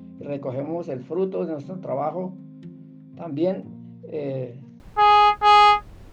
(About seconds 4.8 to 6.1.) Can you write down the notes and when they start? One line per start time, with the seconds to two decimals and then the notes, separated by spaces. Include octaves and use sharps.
4.98 G#4
5.43 G#4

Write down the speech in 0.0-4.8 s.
y recogemos el fruto de nuestro trabajo, también eh,